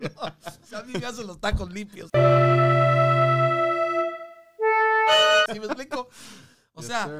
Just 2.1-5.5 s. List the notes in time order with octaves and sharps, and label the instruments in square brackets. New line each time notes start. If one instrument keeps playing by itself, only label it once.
[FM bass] C3 [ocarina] F4 [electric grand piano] D5 [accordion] E5
[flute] A4
[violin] D#5 F#6